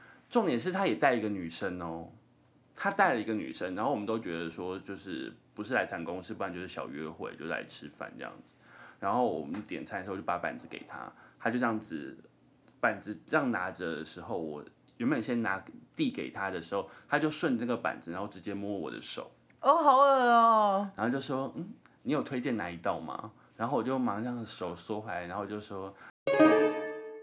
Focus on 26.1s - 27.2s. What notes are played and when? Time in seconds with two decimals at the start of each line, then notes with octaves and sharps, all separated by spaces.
26.27 C#5
26.33 G#4
26.39 D#4
26.45 A#3
26.52 A4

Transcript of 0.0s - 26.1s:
重点是他也带一个女生哦，他带了一个女生，然后我们都觉得说就是不是来谈公事，不然就是小约会，就来吃饭这样子。然后我们点菜的时候就把板子给他，他就这样子板子这样拿着的时候，我原本先拿递给他的时候，他就顺那个板子，然后直接摸我的手，哦，好恶哦、然后就说：“嗯，你有推荐哪一道吗？”然后我就马上手缩回来，然后就说